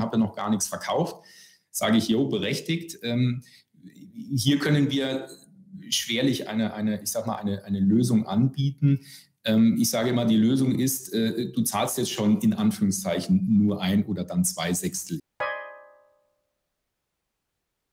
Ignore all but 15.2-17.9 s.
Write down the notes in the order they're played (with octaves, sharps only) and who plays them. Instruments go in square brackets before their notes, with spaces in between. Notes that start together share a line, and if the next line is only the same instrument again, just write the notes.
[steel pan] C5 D5 D#5 G#5 B5